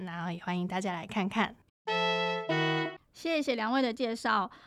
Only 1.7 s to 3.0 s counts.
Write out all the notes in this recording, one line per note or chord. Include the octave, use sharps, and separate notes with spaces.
F3 A4 E5
D#3 E4 F#4 E5